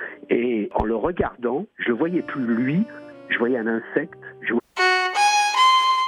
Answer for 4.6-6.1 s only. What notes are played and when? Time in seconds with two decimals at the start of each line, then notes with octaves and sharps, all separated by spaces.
4.77 F#4
5.15 G#5
5.56 C6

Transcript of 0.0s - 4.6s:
Et en le regardant, je ne voyais plus lui, je voyais un insecte,